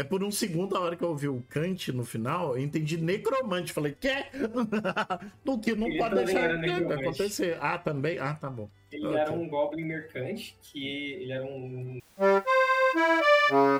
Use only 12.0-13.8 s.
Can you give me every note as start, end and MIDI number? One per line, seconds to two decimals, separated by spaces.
12.20 12.38 55
12.47 12.92 72
12.96 13.20 64
13.21 13.49 74
13.49 13.77 49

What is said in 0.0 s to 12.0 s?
por um segundo, a hora que eu ouvi o Kant no final, eu entendi necromante. Falei, quê? Do que não ele pode deixar acontecer. Ah, também? Ah, tá bom. Ele okay. era um Goblin mercante, que ele era um